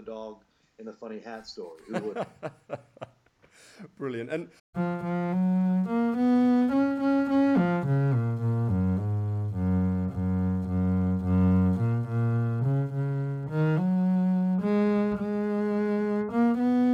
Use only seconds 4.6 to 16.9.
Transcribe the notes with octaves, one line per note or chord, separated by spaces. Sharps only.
F3
F3
F#3
A#3
B3
C#4
C#4
C#4
F3
C#3
A#2
A#2
F#2
G#2
F#2
F#2
F#2
F#2
A#2
A#2
C#3
C#3
D#3
F#3
G#3
G#3
A#3
B3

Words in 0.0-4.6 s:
dog in the funny hat story. Who would? Brilliant. And